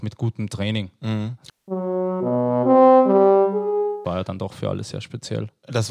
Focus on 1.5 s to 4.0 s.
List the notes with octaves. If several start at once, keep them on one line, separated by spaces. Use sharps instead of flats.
F#3
B2
C4
G3
G#4